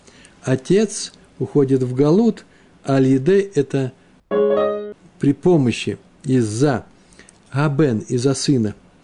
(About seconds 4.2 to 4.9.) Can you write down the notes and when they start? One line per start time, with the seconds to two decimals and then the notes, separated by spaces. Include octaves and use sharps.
4.31 G#3 C#5
4.50 C#5
4.57 D#5